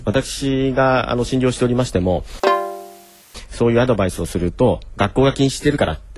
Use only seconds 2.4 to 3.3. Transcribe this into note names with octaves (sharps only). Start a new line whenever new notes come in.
G3 F4